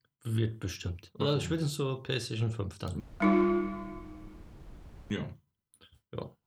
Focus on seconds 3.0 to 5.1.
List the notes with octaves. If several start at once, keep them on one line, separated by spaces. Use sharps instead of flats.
G3 D#4 F4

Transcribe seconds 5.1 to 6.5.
Ja. ja.